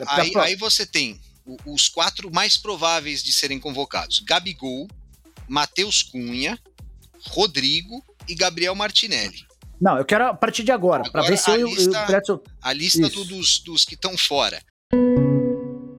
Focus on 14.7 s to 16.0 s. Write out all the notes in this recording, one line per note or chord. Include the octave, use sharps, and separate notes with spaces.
B3
C#3